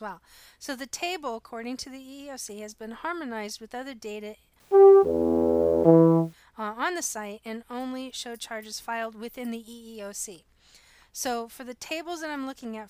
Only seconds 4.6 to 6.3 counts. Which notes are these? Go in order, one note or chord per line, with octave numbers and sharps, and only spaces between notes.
G4
E2
E3